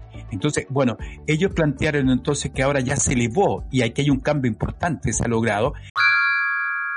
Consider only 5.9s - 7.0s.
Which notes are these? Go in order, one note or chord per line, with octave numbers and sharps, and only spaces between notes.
C#6 D#6 F6 F#6 G#6 D7